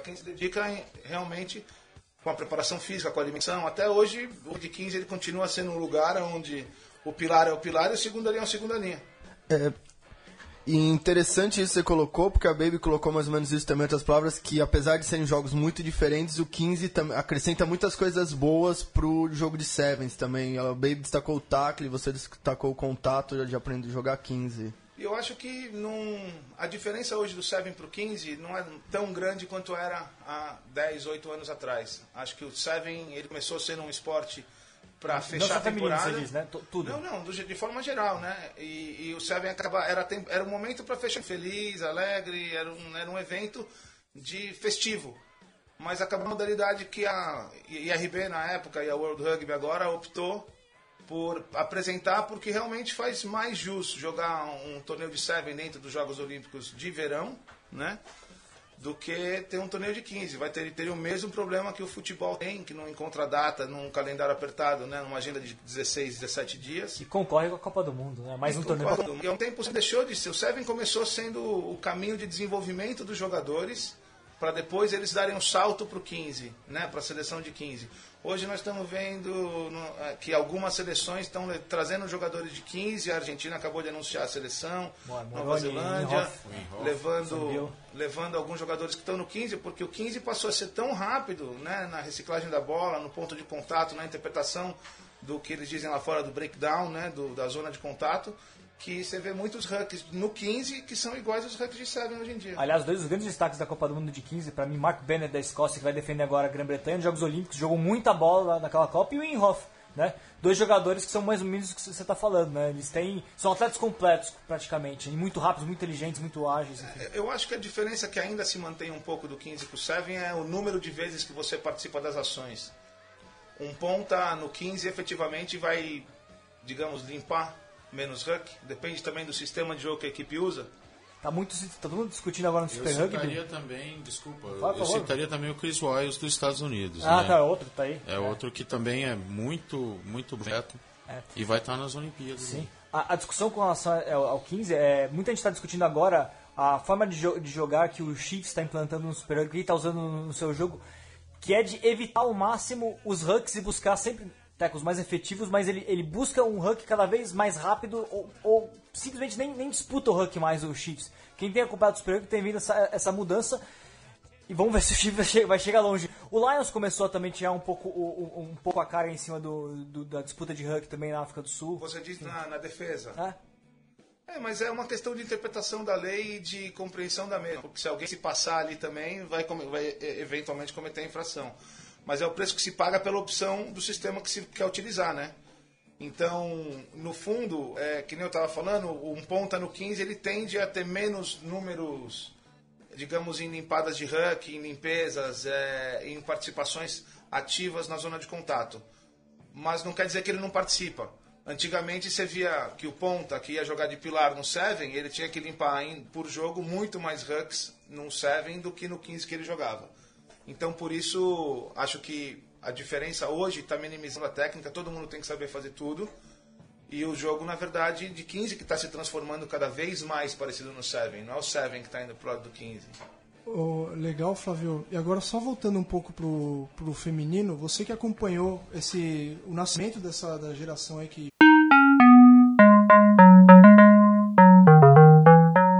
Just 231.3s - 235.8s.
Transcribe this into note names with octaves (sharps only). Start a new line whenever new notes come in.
D#4
C#4
B3
G#3
G#3
F#3
F#3
G#3
G#3
F#3
D#3
C#3
D#3
E3
F#3